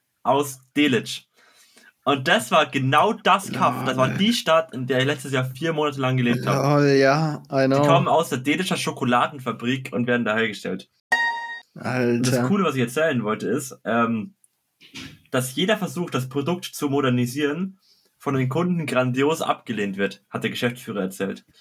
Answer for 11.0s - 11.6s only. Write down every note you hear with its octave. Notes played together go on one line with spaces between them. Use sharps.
A#5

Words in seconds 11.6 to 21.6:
Und das Alter. Coole, was ich erzählen wollte, ist, ähm, dass jeder Versuch, das Produkt zu modernisieren, von den Kunden grandios abgelehnt wird, hat der Geschäftsführer erzählt.